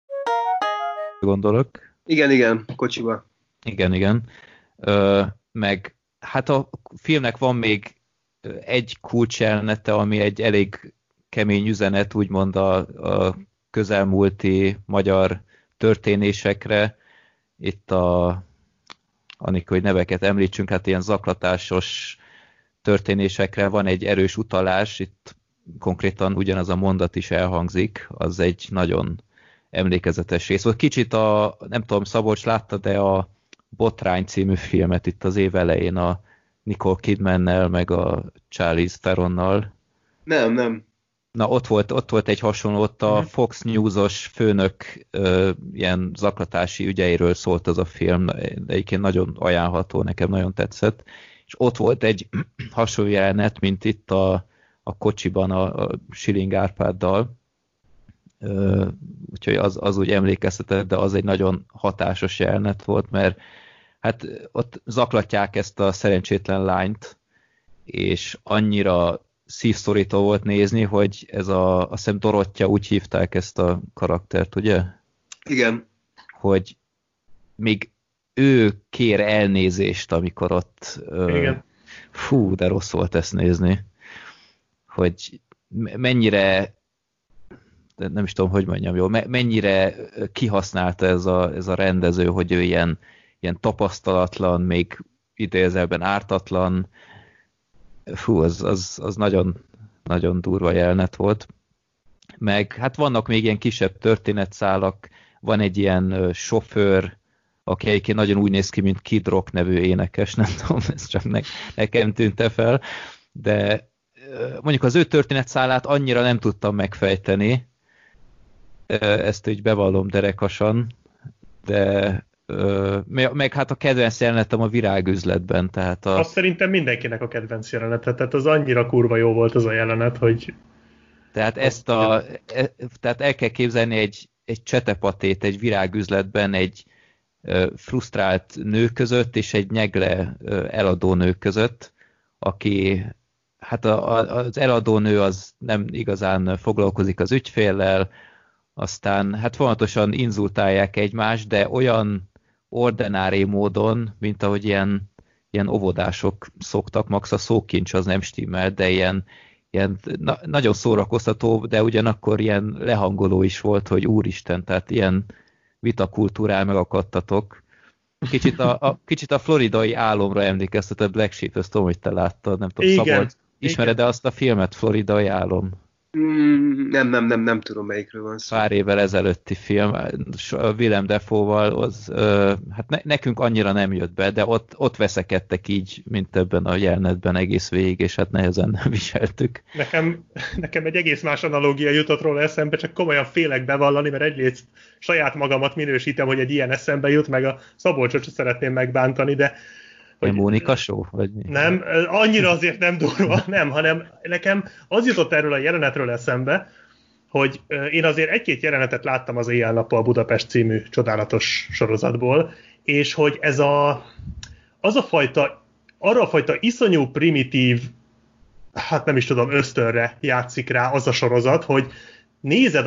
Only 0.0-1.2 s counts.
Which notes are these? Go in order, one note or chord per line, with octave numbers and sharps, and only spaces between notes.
C#5
A#4 F5
F#5
G#4 D#5
F5
D#5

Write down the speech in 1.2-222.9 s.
gondolok? Igen, igen, kocsiba. Igen, igen. Ö, meg hát a filmnek van még egy kulcselnete, ami egy elég kemény üzenet, úgymond a, a közelmúlti magyar történésekre, itt a amikor hogy neveket említsünk, hát ilyen zaklatásos történésekre van egy erős utalás, itt konkrétan ugyanaz a mondat is elhangzik, az egy nagyon emlékezetes rész. Volt kicsit a, nem tudom, Szabolcs látta, de a Botrány című filmet itt az év elején a Nicole Kidmannel, meg a Charlize Theronnal. Nem, nem. Na, ott volt, ott volt egy hasonló, ott a mhm. Fox News-os főnök ö, ilyen zaklatási ügyeiről szólt az a film, egyébként nagyon ajánlható, nekem nagyon tetszett, és ott volt egy hasonló jelenet, mint itt a, a kocsiban a, a Siling Árpáddal, ö, úgyhogy az, az úgy emlékeztetett, de az egy nagyon hatásos jelenet volt, mert hát ott zaklatják ezt a szerencsétlen lányt, és annyira szívszorító volt nézni, hogy ez a, azt hiszem Dorottya úgy hívták ezt a karaktert, ugye? Igen. Hogy még ő kér elnézést, amikor ott... Igen. fú, de rossz volt ezt nézni. Hogy mennyire de nem is tudom, hogy mondjam jól, mennyire kihasználta ez a, ez a rendező, hogy ő ilyen, ilyen tapasztalatlan, még idézelben ártatlan, fú, az, az, az nagyon, nagyon durva jelenet volt. Meg hát vannak még ilyen kisebb történetszálak, van egy ilyen sofőr, aki egyébként nagyon úgy néz ki, mint Kid Rock nevű énekes, nem tudom, ez csak ne, nekem tűnte fel, de mondjuk az ő történetszálát annyira nem tudtam megfejteni, ezt úgy bevallom derekasan, de meg hát a kedvenc jelenetem a virágüzletben, tehát a... Azt szerintem mindenkinek a kedvenc jelenete, tehát az annyira kurva jó volt az a jelenet, hogy... Tehát ezt a... E, tehát el kell képzelni egy, egy csetepatét egy virágüzletben egy frusztrált nő között és egy nyegle eladó nő között, aki hát a, a, az eladó nő az nem igazán foglalkozik az ügyféllel, aztán hát folyamatosan inzultálják egymást, de olyan ordinári módon, mint ahogy ilyen, ilyen óvodások szoktak, max a szókincs az nem stimmel, de ilyen, ilyen na, nagyon szórakoztató, de ugyanakkor ilyen lehangoló is volt, hogy úristen, tehát ilyen vitakultúrál megakadtatok, Kicsit a, a, kicsit a floridai álomra emlékeztet a Black Sheep, ezt tudom, hogy te láttad, nem tudom, Igen, Szabolcs. Ismered-e azt a filmet, Floridai álom? Mm, nem, nem, nem, nem tudom melyikről van szó. Pár évvel ezelőtti film, Willem Defoe-val, az, ö, hát ne, nekünk annyira nem jött be, de ott, ott veszekedtek így, mint ebben a jelenetben egész végig, és hát nehezen viseltük. Nekem, nekem egy egész más analógia jutott róla eszembe, csak komolyan félek bevallani, mert egyrészt saját magamat minősítem, hogy egy ilyen eszembe jut, meg a Szabolcsot szeretném megbántani, de Hogy Mónika show? Vagy mi? Nem, annyira azért nem durva, nem, hanem nekem az jutott erről a jelenetről eszembe, hogy én azért egy-két jelenetet láttam az Éjjel-nappal Budapest című csodálatos sorozatból, és hogy ez a, az a fajta, arra a fajta iszonyú primitív, hát nem is tudom, ösztönre játszik rá az a sorozat, hogy nézed,